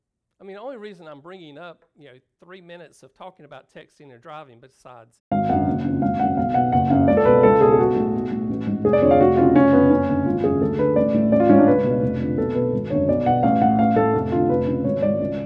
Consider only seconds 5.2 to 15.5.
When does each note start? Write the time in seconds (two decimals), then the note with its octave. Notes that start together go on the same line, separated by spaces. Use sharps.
5.32 G#1 F5
5.49 F#2 D3 F#5
5.67 F#1
5.84 F2 C#3
6.02 G#1 F5
6.19 F#2 C#3 F#5
6.37 B1 F5
6.54 B2 F#5
6.72 F#1 F#5
6.90 F#2 C#3 F5
7.08 C#2 D5
7.17 A4
7.25 B2 B4
7.43 C#2 A4
7.61 B2 G#4
7.72 G#4
7.79 B1 F#4
7.96 A2
8.14 B1
8.32 A2
8.49 A1
8.67 G#2
8.84 F1 G#4
8.93 D5
9.02 F2 D3 C#5
9.11 F5
9.20 F1 F#4
9.37 F2 C#3 F4
9.55 F1 C#4
9.73 F2 C#3 B3
9.90 F#1 C#4
10.09 F#2 D3
10.26 G#1 F4
10.44 F#2 C#3 G#4
10.61 D2 A4
10.79 D3 B4
10.96 A1 D5
11.14 A2
11.32 A1 D5
11.40 F4
11.49 G#2 C#4
11.58 D4
11.67 C#2 B4
11.84 B2
12.02 F1
12.20 F2 D3
12.38 B1 A4
12.55 B2 B4
12.73 G#1
12.90 F#2 D3 C#5
13.08 B1 D5
13.26 B2 F#5
13.43 A1 F5
13.61 A2 F#5
13.79 A1 F5
13.96 A2 A4
14.14 F1
14.32 F2 D3 F4
14.49 F1 B4
14.67 F2 C#3
14.84 G#1 C#5
15.02 G#2 D5
15.20 C#2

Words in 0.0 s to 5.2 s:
I mean, the only reason I'm bringing up, you know, three minutes of talking about texting and driving, besides